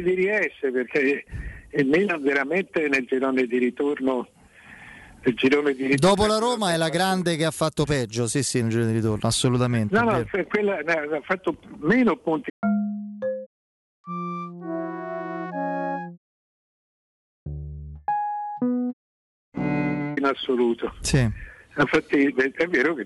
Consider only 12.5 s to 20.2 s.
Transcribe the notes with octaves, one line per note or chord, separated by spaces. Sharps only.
G#3
C5
F3 D6
E4 F#4
C#4 D#5 G#5
D2
G#5
B3
B1 D3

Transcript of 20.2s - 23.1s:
in assoluto. Sì. Fatti, è vero che